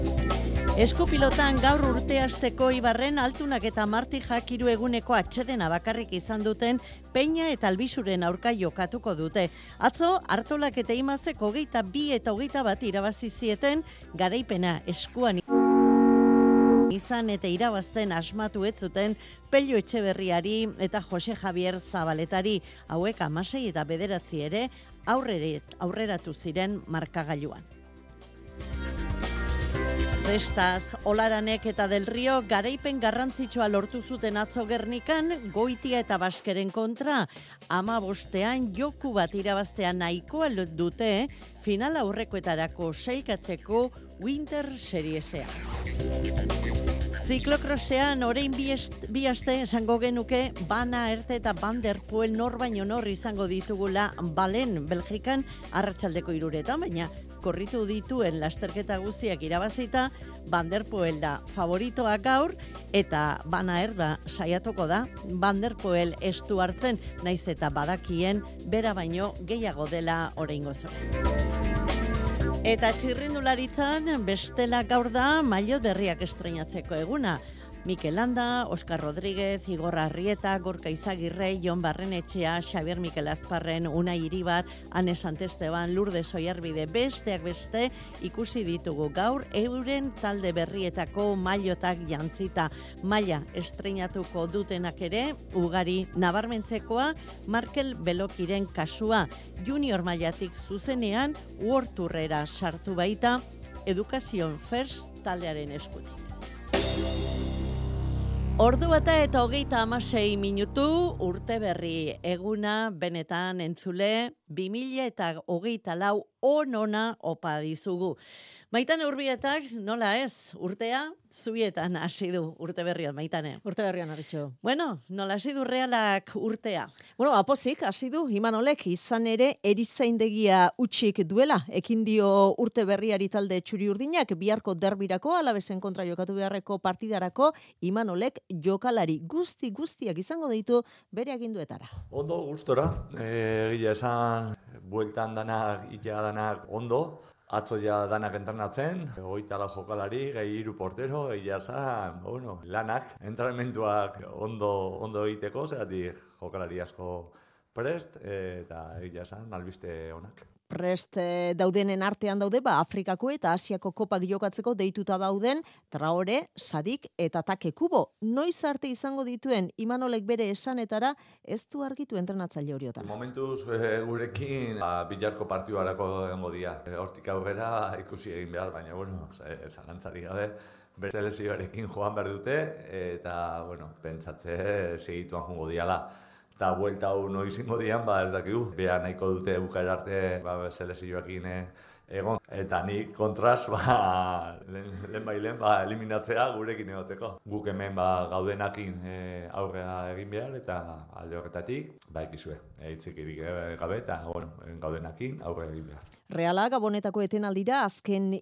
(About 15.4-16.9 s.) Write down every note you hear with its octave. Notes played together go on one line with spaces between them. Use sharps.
A#3 C#4 F#4 A#4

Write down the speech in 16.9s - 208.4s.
izan eta irabazten asmatu ez zuten Pello Etxeberriari eta Jose Javier Zabaletari hauek amasei eta bederatzi ere aurreret, aurreratu ziren markagailuan. Zestaz, Olaranek eta Del Rio garaipen garrantzitsua lortu zuten atzo gernikan, goitia eta baskeren kontra, ama bostean joku bat irabaztean nahikoa dute, final aurrekoetarako seikatzeko Winter Seriesea. Ziklokrosean orain bi aste esango genuke bana erte eta bander puel nor baino nor izango ditugula balen Belgikan arratsaldeko iruretan, baina korritu dituen lasterketa guztiak irabazita, Banderpoel da favoritoa gaur eta Bana Erba saiatuko da Banderpoel estu hartzen naiz eta badakien bera baino gehiago dela oraingo Eta txirrindularitzan bestela gaur da maillot berriak estreinatzeko eguna. Mikel Landa, Oscar Rodríguez, Igor Arrieta, Gorka Izagirre, Jon Barrenetxea, Xavier Mikel Azparren, Una Iribar, Ane Santesteban, Lourdes Oiarbide, besteak beste ikusi ditugu gaur euren talde berrietako mailotak jantzita. Maila estreinatuko dutenak ere, ugari nabarmentzekoa, Markel Belokiren kasua, junior mailatik zuzenean, uorturrera sartu baita, Educación First taldearen eskutik. Ordu bata eta hogeita amasei minutu urte berri eguna benetan entzule 2000 eta hogeita lau onona opa dizugu. Maitan urbietak nola ez urtea zubietan hasi du urte berrian maitane. Urte berrian harritxo. Bueno, nola hasi du realak urtea? Bueno, apozik hasi du Imanolek izan ere erizaindegia utxik duela. Ekin dio urte berriari talde txuri urdinak biharko derbirako alabesen kontra jokatu beharreko partidarako Imanolek jokalari guzti guztiak izango ditu bere aginduetara. Ondo gustora, eh, egia esan bueltan danak, illa danak ondo, Atzo ja danak entrenatzen, hogeita la jokalari, gai hiru portero, egia esan, bueno, lanak, entrenamentuak ondo, ondo egiteko, zeratik jokalari asko prest, eta egia esan, albiste onak prest eh, daudenen artean daude, ba, Afrikako eta Asiako kopak jokatzeko deituta dauden, traore, sadik eta take kubo. Noiz arte izango dituen imanolek bere esanetara, ez du argitu entrenatzaile horiotan. Momentuz e, gurekin, ba, bilarko partiu harako dengo dia. E, hortik aurrera ikusi egin behar, baina, bueno, zalantzari gabe, bere selezioarekin joan behar dute, eta, bueno, pentsatze segituan jungo diala eta buelta hau no izango dian, ba ez dakigu. Bea nahiko dute bukaer arte, ba, selezioakin eh, egon. Eta ni kontraz, ba, lehen bailen, ba, eliminatzea gurekin egoteko. Guk hemen ba, gaudenakin e, aurrea egin behar, eta alde horretatik, ba, ikizue, eitzik irik gabe, eta bueno, gaudenakin aurrea egin behar. Reala gabonetako etenaldira azken